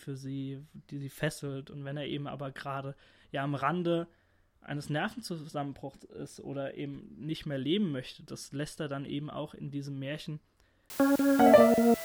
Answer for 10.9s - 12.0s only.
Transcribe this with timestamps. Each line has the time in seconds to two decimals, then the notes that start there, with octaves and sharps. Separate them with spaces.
11.00 C#4
11.19 C#4
11.39 A#3 F#5
11.46 E5
11.54 D5
11.58 A#3 E5
11.78 A#3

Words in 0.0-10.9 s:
für sie, die sie fesselt. Und wenn er eben aber gerade ja am Rande eines Nervenzusammenbruchs ist oder eben nicht mehr leben möchte, das lässt er dann eben auch in diesem Märchen